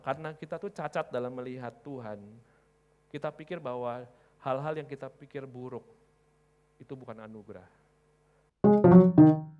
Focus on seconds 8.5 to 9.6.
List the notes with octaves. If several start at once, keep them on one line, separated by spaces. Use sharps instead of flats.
G#3
F3
F#3
D#3